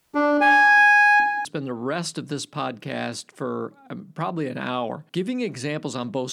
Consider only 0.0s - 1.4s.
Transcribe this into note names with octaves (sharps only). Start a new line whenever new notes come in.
D4
G#5